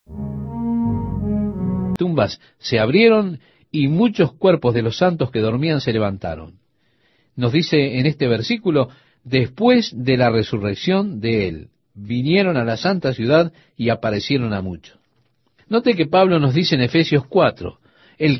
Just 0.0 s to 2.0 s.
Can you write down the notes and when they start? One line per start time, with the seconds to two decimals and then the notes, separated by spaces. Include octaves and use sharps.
0.12 D#2 C#3 G#3
0.48 A#3
0.84 G#1 F#2 C#3
1.20 G#3
1.55 F#1 E2 B2 F#3